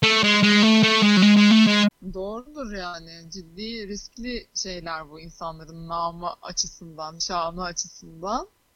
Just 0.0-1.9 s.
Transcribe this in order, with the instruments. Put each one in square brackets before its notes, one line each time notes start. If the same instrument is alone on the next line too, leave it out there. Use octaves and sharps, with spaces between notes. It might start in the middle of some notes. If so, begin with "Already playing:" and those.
[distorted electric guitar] A3
G#3
G#3
A3
A3
G#3
F#3
G#3
G#3
A3
G#3